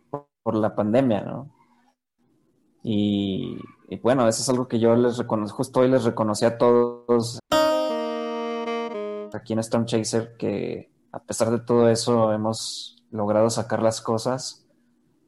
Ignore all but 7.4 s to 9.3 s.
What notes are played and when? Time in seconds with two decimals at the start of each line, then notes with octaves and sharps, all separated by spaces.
7.52 C#4 D#4
7.71 C4
7.89 A#3
8.66 A#3
8.89 A#3
8.94 G#3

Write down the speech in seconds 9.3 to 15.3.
aquí en Storm Chaser que a pesar de todo eso hemos logrado sacar las cosas.